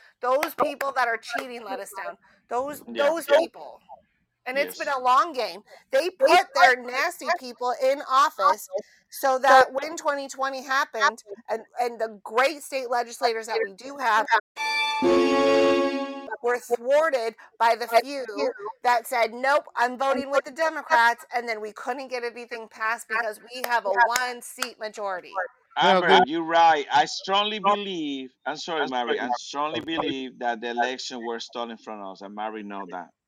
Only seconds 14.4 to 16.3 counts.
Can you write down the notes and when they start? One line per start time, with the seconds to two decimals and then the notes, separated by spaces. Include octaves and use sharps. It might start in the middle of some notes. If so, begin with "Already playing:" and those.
14.57 A5 D6
15.02 C4 C#4 F4 A4 C#5